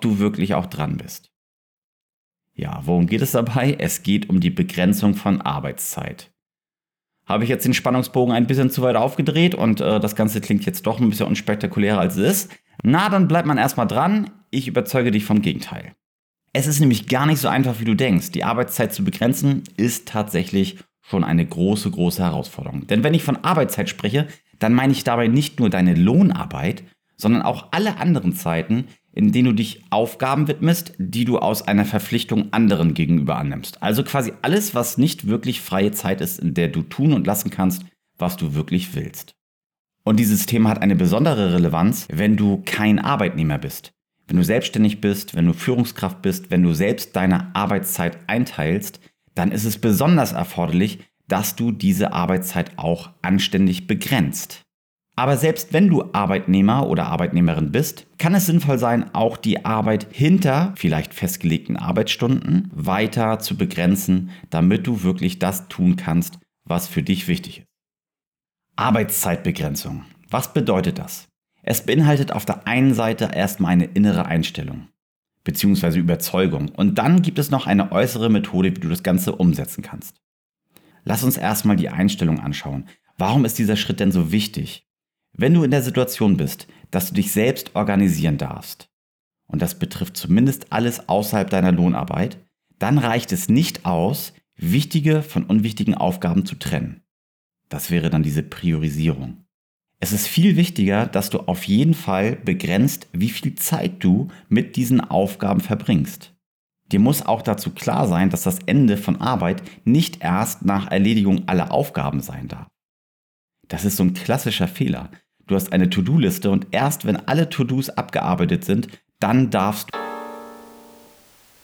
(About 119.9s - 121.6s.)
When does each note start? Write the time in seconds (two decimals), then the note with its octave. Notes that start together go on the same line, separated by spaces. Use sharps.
119.93 G3 A#3 D4 G#4 A4 C#5